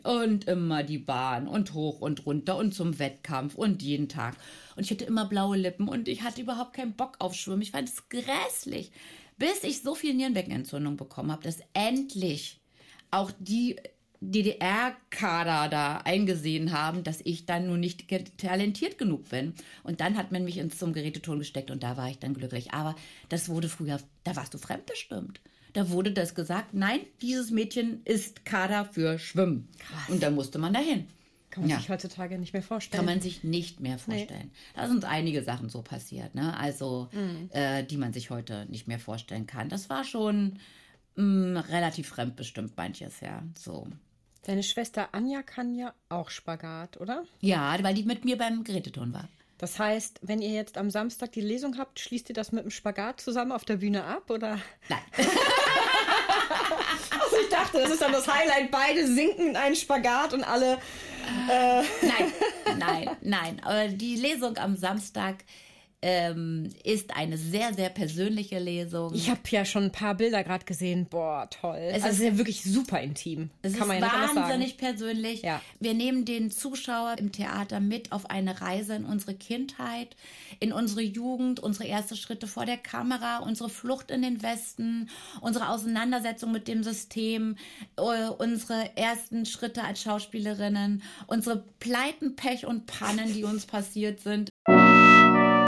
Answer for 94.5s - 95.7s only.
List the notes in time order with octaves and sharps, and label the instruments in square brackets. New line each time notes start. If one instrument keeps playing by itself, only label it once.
[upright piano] B2 F#3 A#3 D4 F#4 [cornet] E5
[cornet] D5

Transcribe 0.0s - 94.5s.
Und immer die Bahn und hoch und runter und zum Wettkampf und jeden Tag. Und ich hatte immer blaue Lippen und ich hatte überhaupt keinen Bock auf Schwimmen. Ich fand es grässlich. Bis ich so viel Nierenbeckenentzündung bekommen habe, dass endlich auch die DDR-Kader da eingesehen haben, dass ich dann nur nicht talentiert genug bin. Und dann hat man mich ins zum Geräteton gesteckt und da war ich dann glücklich. Aber das wurde früher, da warst du fremdbestimmt. Da wurde das gesagt, nein, dieses Mädchen ist Kader für Schwimmen. Krass. Und da musste man dahin. Kann man ja. sich heutzutage nicht mehr vorstellen. Kann man sich nicht mehr vorstellen. Nee. Da sind einige Sachen so passiert, ne? Also, mhm. äh, die man sich heute nicht mehr vorstellen kann. Das war schon mh, mm, relativ fremdbestimmt manches, ja. So. Deine Schwester Anja kann ja auch Spagat, oder? Ja, weil die mit mir beim Geräteton war. Das heißt, wenn ihr jetzt am Samstag die Lesung habt, schließt ihr das mit dem Spagat zusammen auf der Bühne ab, oder? Nein. also ich dachte, das ist dann das Highlight. Beide sinken in einen Spagat und alle. Äh nein, nein, nein. Aber die Lesung am Samstag ähm, ist eine sehr, sehr persönliche Lesung. Ich habe ja schon ein paar Bilder gerade gesehen. Boah, toll. Es also ist ja wirklich super intim. Es Kann ist ja wahnsinnig persönlich. Ja. Wir nehmen den Zuschauer im Theater mit auf eine Reise in unsere Kindheit, in unsere Jugend, unsere ersten Schritte vor der Kamera, unsere Flucht in den Westen, unsere Auseinandersetzung mit dem System, äh, unsere ersten Schritte als Schauspielerinnen, unsere Pleiten, Pech und Pannen, die uns passiert sind